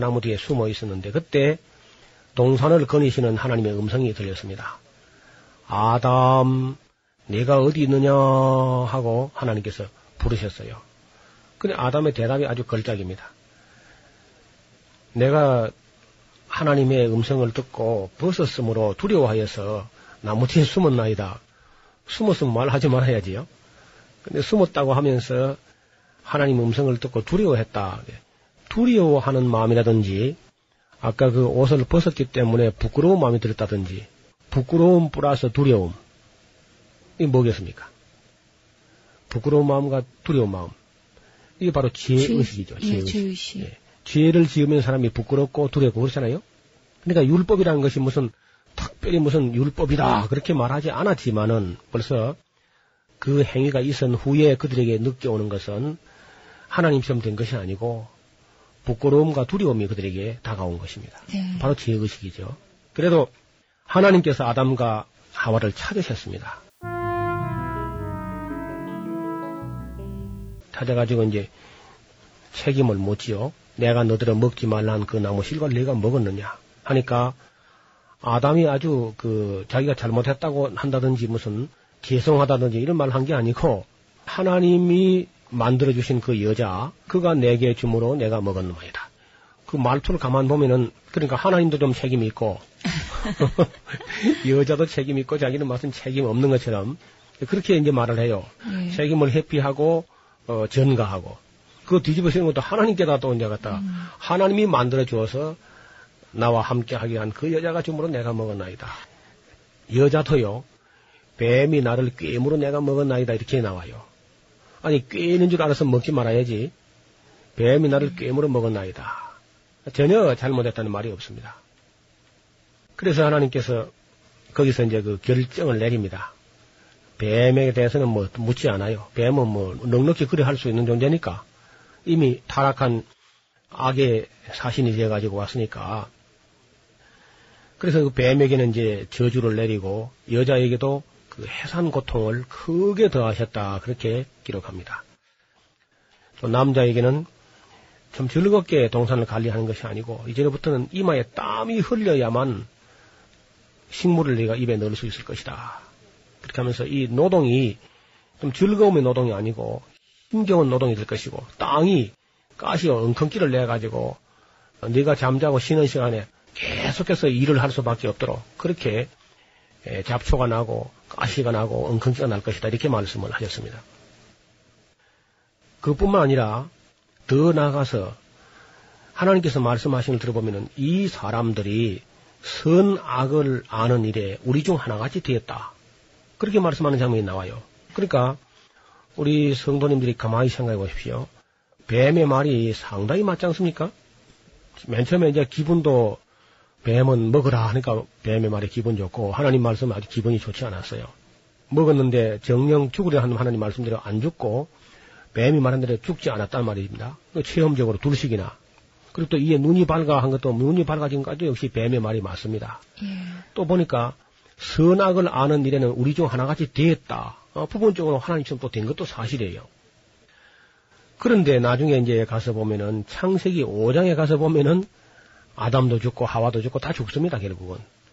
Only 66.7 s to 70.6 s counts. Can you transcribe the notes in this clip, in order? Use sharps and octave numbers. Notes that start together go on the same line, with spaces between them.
A1 F4
G#2
D#3
B1 E4
B2
G#3
G1 D#4
F#2
D3
C#3 E4
F#3
A3
E3 E4
A3
C#4
B1
B2
G3
G#1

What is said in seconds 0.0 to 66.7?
나무 뒤에 숨어 있었는데 그때 동산을 거니시는 하나님의 음성이 들렸습니다. 아담, 내가 어디 있느냐 하고 하나님께서 부르셨어요. 근데 아담의 대답이 아주 걸작입니다. 내가 하나님의 음성을 듣고 벗었으므로 두려워하여서 나무 뒤에 숨었나이다. 숨었으면 말하지 말아야지요. 근데 숨었다고 하면서 하나님 음성을 듣고 두려워했다. 두려워하는 마음이라든지 아까 그 옷을 벗었기 때문에 부끄러운 마음이 들었다든지 부끄러움 플러스 두려움 이게 뭐겠습니까? 부끄러운 마음과 두려운 마음 이게 바로 죄의식이죠. 죄- 예, 죄의식. 죄의식. 예. 죄를 지으면 사람이 부끄럽고 두렵고 그렇잖아요. 그러니까 율법이라는 것이 무슨 특별히 무슨 율법이다 그렇게 말하지 않았지만은 벌써 그 행위가 있은 후에 그들에게 느껴오는 것은 하나님처럼 된 것이 아니고 부끄러움과 두려움이 그들에게 다가온 것입니다. 네. 바로 죄의식이죠. 그래도 하나님께서 아담과 하와를 찾으셨습니다.